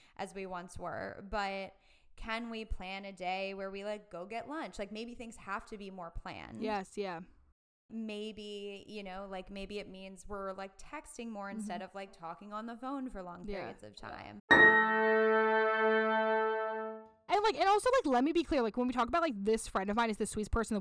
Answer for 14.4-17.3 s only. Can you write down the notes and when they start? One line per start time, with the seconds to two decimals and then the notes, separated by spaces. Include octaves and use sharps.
14.51 A3 A4 A#6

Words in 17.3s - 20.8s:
And like, and also like, let me be clear. Like, when we talk about like this friend of mine is the sweetest person in